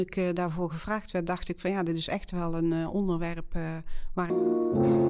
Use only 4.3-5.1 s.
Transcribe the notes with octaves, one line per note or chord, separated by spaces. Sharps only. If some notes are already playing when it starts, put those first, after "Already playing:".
Already playing: F3 A#3 D#4 F#4
F2 C#3 F3 A3 C4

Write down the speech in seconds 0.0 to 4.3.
ik uh, daarvoor gevraagd werd, dacht ik van ja, dit is echt wel een uh, onderwerp waar